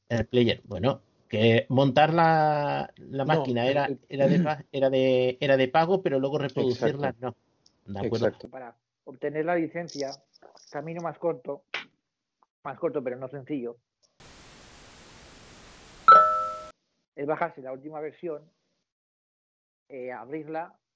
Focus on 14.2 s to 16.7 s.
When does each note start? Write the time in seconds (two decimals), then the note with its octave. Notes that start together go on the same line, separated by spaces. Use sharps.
16.08 E6
16.12 C5
16.15 D#5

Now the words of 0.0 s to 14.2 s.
El player, bueno, que montar la, la máquina era, era, de, era, de, era de pago, pero luego reproducirla no. Para obtener la licencia, camino más corto, más corto pero no sencillo,